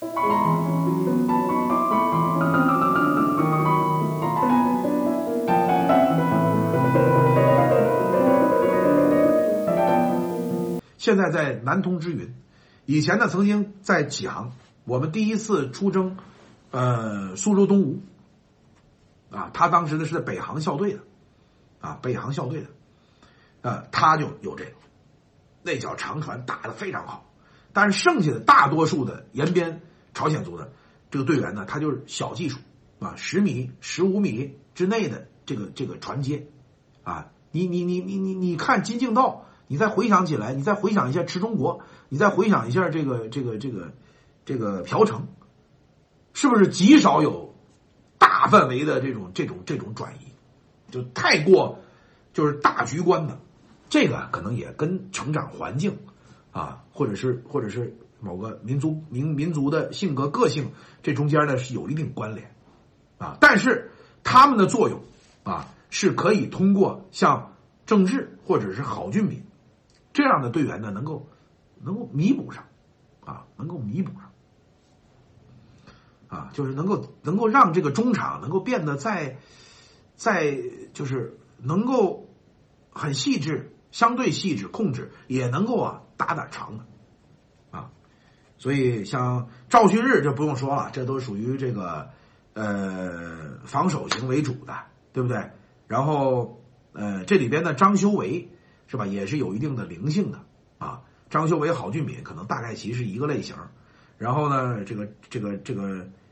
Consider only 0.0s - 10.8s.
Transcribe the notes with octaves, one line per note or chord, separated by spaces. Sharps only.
E4
B5 C#6
G#3
A#5 C6
E3
C#4
F#3
B3
F#3 A5 B5
D#4 B5 C#6
E4 C6 D6
A3 B5 C#6
E3 C6 D6
C#4
D#6 F6
C4 D#6 F6
D6 E6
F#3
D6 E6
D3 D#6 F6
A3 D6 E6
D#3 C#6 D#6
C#6 D#6
F#3
B5 C#6
D#3
A3
F4 A#5 C6
A5 B5
B3
G#5 A#5
F#3
D4
E4
A#3
F3 G5 A5
C#4 F#5 G#5
C4 E5 F#5
E3
B4
A2
A3
C3 B4
B4
D#3 A#4 C5
B4
C3 A#4
B4
G3 C#5 D#5
C#5 D#5
D#4 D#5 F5
A#4 C5
A3
B4
F#3
C5 D5
C4
B4 C#5
D#4 B4
A#4 C5
F#3 B4 C#5
C#5 D#5
D3 C5 D5
C5 D5
A#3
C#5 D#5
D#4
G#3
F3 D5 E5
G5 A5
B3 G5 A5
F3
A#3
F3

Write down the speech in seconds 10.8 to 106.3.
现在在南通之云，以前呢曾经在启航，我们第一次出征，呃，苏州东吴，啊，他当时呢是在北航校队的，啊，北航校队的。呃，他就有这个，那脚长传打的非常好，但是剩下的大多数的延边朝鲜族的这个队员呢，他就是小技术啊，十米、十五米之内的这个这个传接啊，你你你你你你看金敬道，你再回想起来，你再回想一下池中国，你再回想一下这个这个这个这个朴成，是不是极少有大范围的这种这种这种转移，就太过就是大局观的。这个可能也跟成长环境，啊，或者是或者是某个民族民民族的性格个性，这中间呢是有一定关联，啊，但是他们的作用啊是可以通过像郑智或者是郝俊敏这样的队员呢，能够能够弥补上，啊，能够弥补上，啊，就是能够能够让这个中场能够变得在在就是能够很细致。相对细致控制也能够啊打打长的，所以像赵旭日就不用说了，这都属于这个呃防守型为主的，对不对？然后呃这里边的张修为是吧，也是有一定的灵性的啊。张修为、郝俊敏可能大概其是一个类型，然后呢，这个这个这个